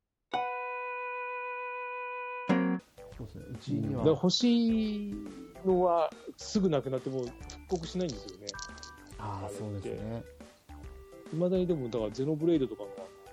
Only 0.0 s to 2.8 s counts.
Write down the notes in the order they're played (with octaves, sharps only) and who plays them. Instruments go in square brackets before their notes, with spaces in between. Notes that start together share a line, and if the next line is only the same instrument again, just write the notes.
[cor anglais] B4 [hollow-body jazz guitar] F#5
[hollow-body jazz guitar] F#3 A#3 C4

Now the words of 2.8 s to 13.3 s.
うですね。うちにはだから、欲しいのはすぐなくなってもう復刻しないんですよね。ああ、そうですね。いまだにでも、だからゼノブレイドとかが